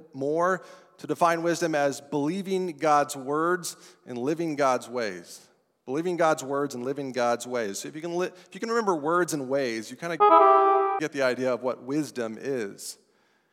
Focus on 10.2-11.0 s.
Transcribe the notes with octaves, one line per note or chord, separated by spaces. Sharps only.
G#4
E4
G4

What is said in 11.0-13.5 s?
get the idea of what wisdom is.